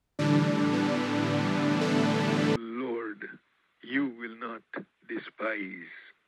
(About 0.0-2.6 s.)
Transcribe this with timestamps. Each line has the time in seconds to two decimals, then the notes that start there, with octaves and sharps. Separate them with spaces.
0.19 A2 D3 E3 G3 D4
0.73 B3
1.81 A3 A4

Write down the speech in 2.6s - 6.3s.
Lord, you will not despise.